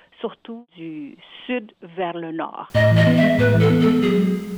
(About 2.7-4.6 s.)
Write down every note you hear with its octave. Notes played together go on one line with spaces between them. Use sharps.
A2 D#5
E3
D#5
B3
E5
G#3
A2 B4
E3
A4
B3
A4
G#3
F#3 G#4